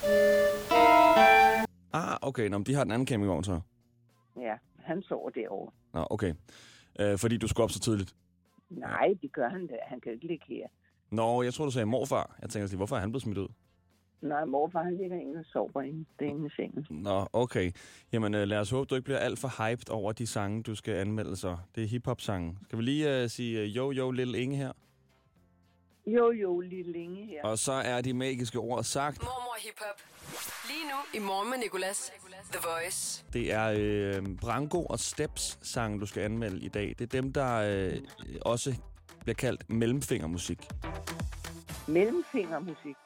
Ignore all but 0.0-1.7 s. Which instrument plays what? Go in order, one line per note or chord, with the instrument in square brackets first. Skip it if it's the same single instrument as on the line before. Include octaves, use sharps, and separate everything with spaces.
[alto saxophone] G#3 [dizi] D5
[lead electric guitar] D#4 E4 [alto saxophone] A#4 [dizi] F5
[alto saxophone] E5
[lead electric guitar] A3 [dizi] G5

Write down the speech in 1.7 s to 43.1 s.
Ah, okay. Nå, men de har den anden campingvogn så. Ja, han sover derovre. Nå, okay. Øh, fordi du skulle op så tidligt. Nej, det gør han da. Han kan ikke ligge her. Nå, jeg tror du sagde morfar. Jeg tænker, hvorfor er han blevet smidt ud? Nej, morfar han ligger inde og sover inde, i sengen. Nå, okay. Jamen, øh, lad os håbe, du ikke bliver alt for hyped over de sange, du skal anmelde så. Det er hiphop-sange. Skal vi lige øh, sige øh, jo, jo, lille Inge her? Jo, jo, lige længe her. Og så er de magiske ord sagt. Mormor Hip Hop. Lige nu i Morgen med Nicolas. The Voice. Det er øh, Branko og Steps sang, du skal anmelde i dag. Det er dem, der øh, også bliver kaldt mellemfingermusik. Mellemfingermusik.